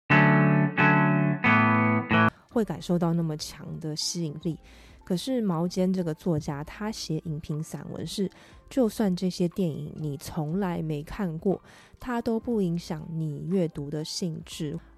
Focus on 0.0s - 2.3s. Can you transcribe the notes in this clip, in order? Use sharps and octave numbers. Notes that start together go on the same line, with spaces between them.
D3 F#3 A3 C#4
D3 F#3 A3 C#4
A2 E3 B3
A2 E3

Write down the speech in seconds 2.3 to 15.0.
会感受到那么强的吸引力。可是毛尖这个作家，他写影评散文是，就算这些电影你从来没看过，他都不影响你阅读的兴致，